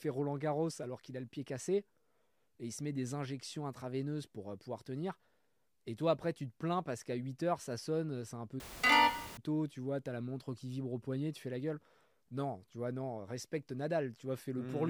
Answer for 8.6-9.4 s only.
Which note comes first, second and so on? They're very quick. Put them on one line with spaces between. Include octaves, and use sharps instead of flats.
B3 E4 D4 A#4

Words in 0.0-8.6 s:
fait Roland Garros alors qu'il a le pied cassé et il se met des injections intraveineuses pour euh, pouvoir tenir. Et toi, après, tu te plains parce qu'à 8 heures, ça sonne, c'est un peu